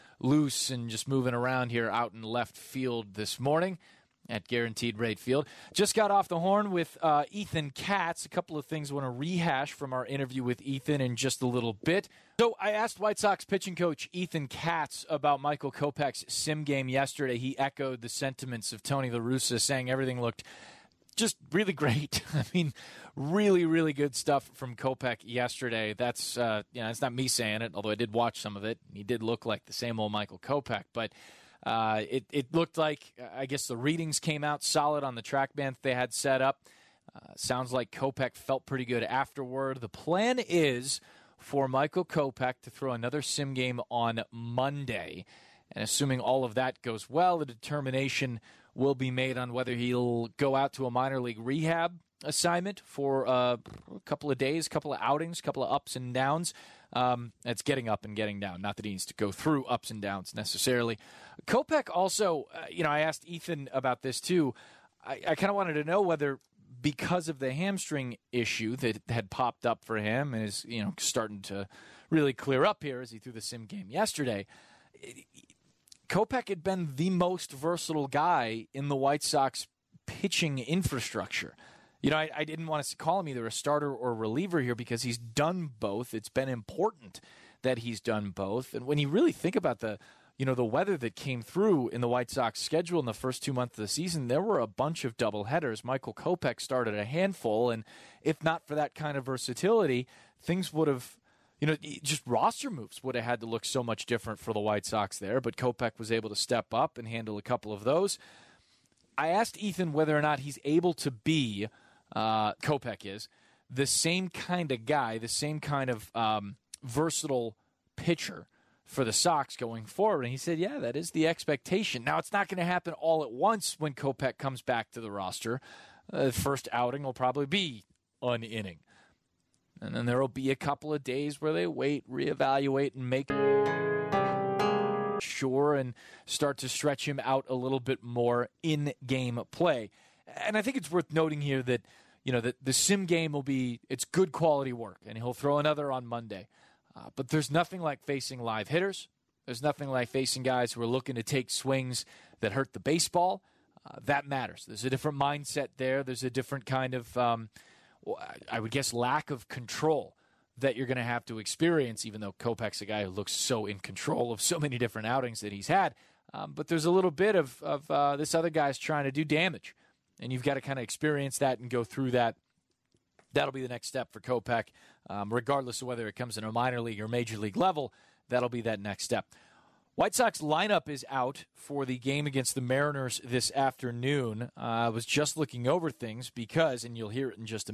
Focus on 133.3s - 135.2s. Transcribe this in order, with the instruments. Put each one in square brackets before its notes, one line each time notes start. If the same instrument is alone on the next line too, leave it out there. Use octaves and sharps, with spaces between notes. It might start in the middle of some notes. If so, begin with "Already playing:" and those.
Already playing: [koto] A2 C#3 [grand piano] G#3 G#4
[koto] E3
[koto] C3 [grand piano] G3 G4
[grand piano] G#3 G#4 [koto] A#3